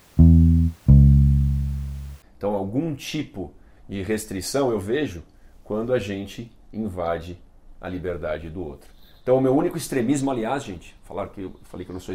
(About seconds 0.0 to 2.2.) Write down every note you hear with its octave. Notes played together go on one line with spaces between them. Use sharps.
E2
C#2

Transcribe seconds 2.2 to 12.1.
Então, algum tipo de restrição eu vejo quando a gente invade a liberdade do outro. Então, o meu único extremismo, aliás, gente, falar que eu falei que eu não sou